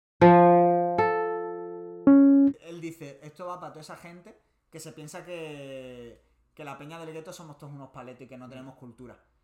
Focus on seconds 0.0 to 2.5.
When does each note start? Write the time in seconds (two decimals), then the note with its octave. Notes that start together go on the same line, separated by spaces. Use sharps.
0.21 F3
0.98 A4
2.07 C#4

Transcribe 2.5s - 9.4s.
Él dice, esto va para toda esa gente que se piensa que, que la peña del gueto somos todos unos paletos y que no tenemos cultura,